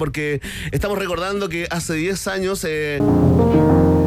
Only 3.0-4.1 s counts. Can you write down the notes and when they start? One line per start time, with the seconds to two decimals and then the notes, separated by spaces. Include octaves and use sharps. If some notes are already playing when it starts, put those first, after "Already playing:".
Already playing: A#1 D3 G#3
3.08 F2
3.22 F1
3.39 A#3
3.54 D#3
3.69 F2